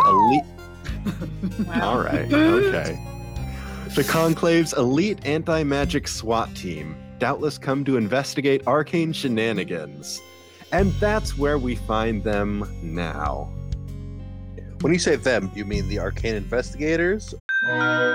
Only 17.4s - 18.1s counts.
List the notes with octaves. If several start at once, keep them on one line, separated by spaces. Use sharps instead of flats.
G6
B2 B3 D#4 B4
F6